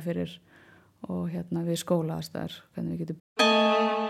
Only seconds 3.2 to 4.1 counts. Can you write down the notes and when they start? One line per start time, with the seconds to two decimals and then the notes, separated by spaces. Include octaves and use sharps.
3.39 A3 D#5 G#5 A5